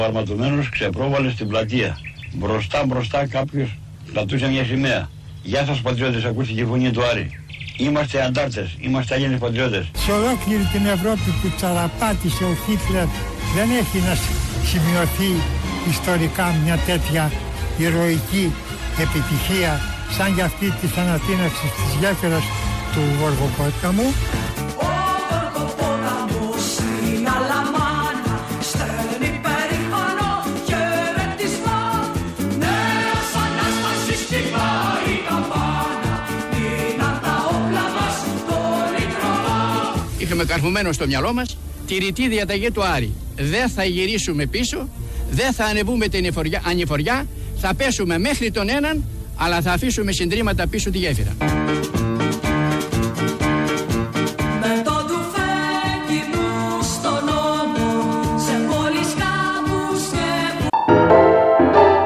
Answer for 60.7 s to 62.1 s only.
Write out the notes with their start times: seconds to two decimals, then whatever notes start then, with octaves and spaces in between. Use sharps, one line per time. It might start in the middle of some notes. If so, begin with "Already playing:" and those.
60.73 A5
60.88 A1 F2 E3 G#4 A#5 F6
61.10 E4 G4 A4 C5 E5 F5
61.59 F2
61.73 G4 G#4 D5 E5 G5 A5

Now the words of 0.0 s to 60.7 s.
αρματωμένους ξεπρόβαλε στην πλατεία. Μπροστά μπροστά κάποιος κρατούσε μια σημαία. «Γεια σας πατριώτες», ακούστηκε η φωνή του Άρη. Είμαστε αντάρτες, είμαστε Έλληνες πατριώτες. Σε ολόκληρη την Ευρώπη που τσαραπάτησε ο Χίτλερ δεν έχει να σ- σημειωθεί ιστορικά μια τέτοια ηρωική επιτυχία σαν για αυτή της ανατείναξης της γέφυρας του Γοργοπόταμου. Είχαμε καρφωμένο στο μυαλό μας τη ρητή διαταγή του Άρη. Δεν θα γυρίσουμε πίσω, δεν θα ανεβούμε την ανηφοριά, ανηφοριά, θα πέσουμε μέχρι τον έναν, αλλά θα αφήσουμε συντρίμματα πίσω τη γέφυρα.